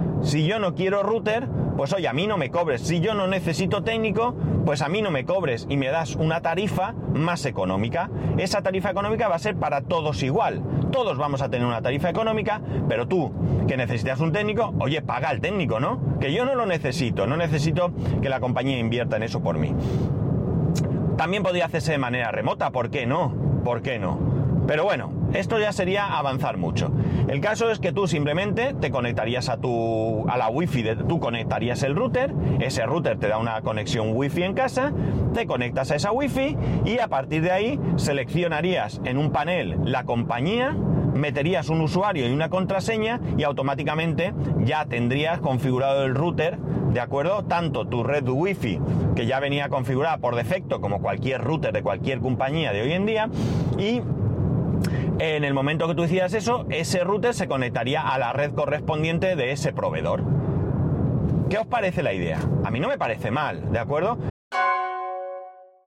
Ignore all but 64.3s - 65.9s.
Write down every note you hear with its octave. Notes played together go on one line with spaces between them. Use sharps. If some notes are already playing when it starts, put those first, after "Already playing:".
F#4 C#5 C6 F#6